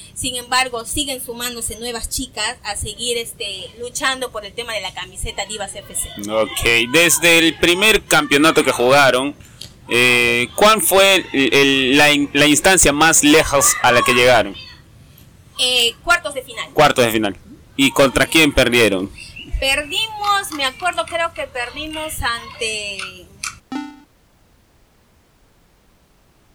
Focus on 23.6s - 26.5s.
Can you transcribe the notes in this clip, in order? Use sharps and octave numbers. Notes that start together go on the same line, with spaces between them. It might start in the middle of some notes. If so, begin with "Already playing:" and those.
C4 D4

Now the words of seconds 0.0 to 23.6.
Sin embargo, siguen sumándose nuevas chicas a seguir este, luchando por el tema de la camiseta Divas FC. Ok, desde el primer campeonato que jugaron, eh, ¿cuál fue el- el- la, la instancia más lejos a la que llegaron? Eh, cuartos de final. Cuartos de final. ¿Y contra quién perdieron? Perdimos, me acuerdo, creo que perdimos ante,